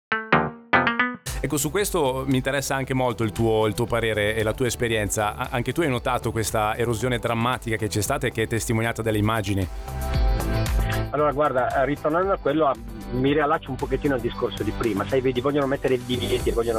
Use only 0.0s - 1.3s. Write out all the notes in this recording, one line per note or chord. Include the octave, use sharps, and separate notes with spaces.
A3
D#2 D3 F3 A#3
F2 C3 F3 B3
A#3
B3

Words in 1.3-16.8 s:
Ecco, su questo mi interessa anche molto il tuo, il tuo parere e la tua esperienza. Anche tu hai notato questa erosione drammatica che c'è stata e che è testimoniata dalle immagini? Allora, guarda, ritornando a quello, mi riallaccio un pochettino al discorso di prima, sai, vedi, vogliono mettere i divieti, vogliono